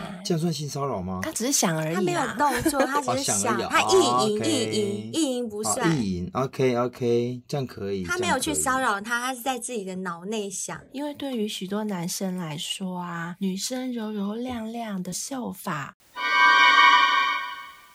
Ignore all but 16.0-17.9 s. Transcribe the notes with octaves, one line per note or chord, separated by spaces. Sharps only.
B5 C#6 D6 F#6 G6 A#6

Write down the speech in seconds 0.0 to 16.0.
这样算性骚扰吗？他只是想而已，他没有动作，他只是 想，他意淫意淫意淫不算意淫。OK OK，这样可以。他没有去骚扰他，他是在自己的脑内想。因为对于许多男生来说啊，女生柔柔亮亮的秀发。